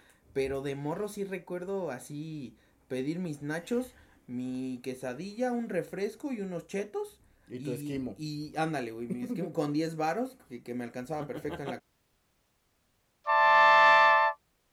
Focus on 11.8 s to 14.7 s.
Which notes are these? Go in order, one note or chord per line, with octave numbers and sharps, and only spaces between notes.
D5 E5 A5 C6 D6